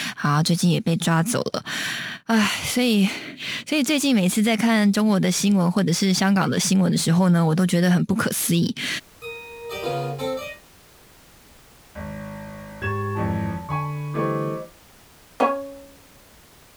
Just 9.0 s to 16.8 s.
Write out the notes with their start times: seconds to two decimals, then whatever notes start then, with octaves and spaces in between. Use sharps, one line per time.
9.22 A#4 D#6
9.70 G4 D5 D#5
9.82 C#3 B3 F4
10.19 C4 A4 A5
10.37 D5 D#5
11.95 G#1
12.82 G#2 G4 C#6 G#6 A6 E7
13.15 G#1 F2 E3 A5
13.69 D3 G#5 B5 C#6
14.14 E3 G3 A3 C5 D#5 D6
15.40 C#4 C#5 G#5